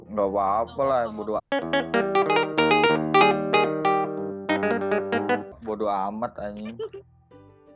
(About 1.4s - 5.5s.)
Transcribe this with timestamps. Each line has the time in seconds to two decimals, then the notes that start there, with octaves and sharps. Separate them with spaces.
1.52 C#4
1.62 E2
1.73 C#4
1.94 G3 A#3
2.15 G4
2.26 D#3 G#4
2.36 A#4
2.58 D#2 A#4
2.71 G#4
2.84 A#4
2.90 D#2
3.14 G4
3.21 G3 G#4
3.53 D#3 G#4
3.85 G3 G4
4.17 G2
4.49 G2 D#4
4.63 G#3
4.71 A#3
4.81 G3
4.92 G#3
5.12 G#2 A#3
5.29 B3